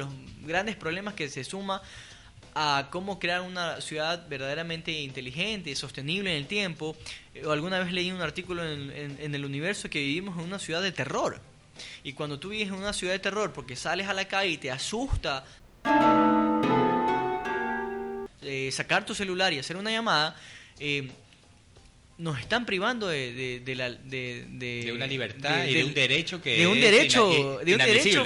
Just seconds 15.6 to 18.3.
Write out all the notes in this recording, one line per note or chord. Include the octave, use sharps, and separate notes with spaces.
A#3 D4 D#4 E5
A3 D#4 B4
F3 B3 C4 G#4 A4
F#4
A#3 G4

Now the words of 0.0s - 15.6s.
los grandes problemas que se suma a cómo crear una ciudad verdaderamente inteligente y sostenible en el tiempo. Eh, o alguna vez leí un artículo en, en- en el universo que vivimos en una ciudad de terror. Y cuando tú vives en una ciudad de terror porque sales a la calle y te asusta